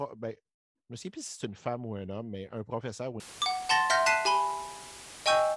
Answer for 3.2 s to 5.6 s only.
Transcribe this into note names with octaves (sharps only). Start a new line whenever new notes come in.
F#5 D6
F#5 A5 C6 A6 A#6 F#7
E5 F#5 C6 F6 G6 A#6
A5 F#6 B6 C7 D#7 E7
G4 G#5 B5 G7
D#5 G5 G#5 C#6 E6 G6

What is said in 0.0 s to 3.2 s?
Ben, je ne sais plus si c'est une femme ou un homme, mais un professeur ou